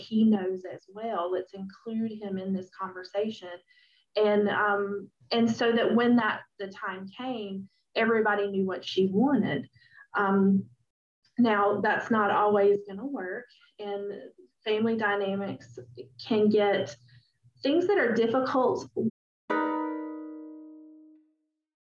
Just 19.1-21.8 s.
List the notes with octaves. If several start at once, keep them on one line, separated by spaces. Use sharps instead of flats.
D#4 A#4 B4 D5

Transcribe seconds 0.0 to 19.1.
he knows as well. Let's include him in this conversation. And um, and so that when that the time came, everybody knew what she wanted. Um, now that's not always going to work, and family dynamics can get things that are difficult